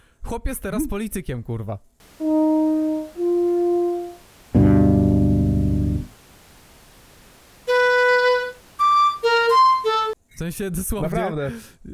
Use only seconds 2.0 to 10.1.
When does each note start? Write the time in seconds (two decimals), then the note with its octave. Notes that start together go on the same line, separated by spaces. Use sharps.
2.22 D#4
3.17 F4
4.55 D1 G2 B2
7.68 B4
8.79 D6
9.23 A#4
9.50 C6
9.84 A4